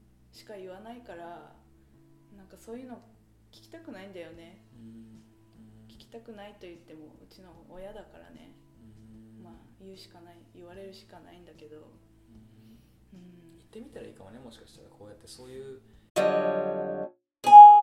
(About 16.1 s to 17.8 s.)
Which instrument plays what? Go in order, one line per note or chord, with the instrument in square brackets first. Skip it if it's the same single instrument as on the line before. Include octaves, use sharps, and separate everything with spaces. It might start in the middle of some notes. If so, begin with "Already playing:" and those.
[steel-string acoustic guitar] F2 D3 F#3 G3 C#5 D#5
G#4 G#5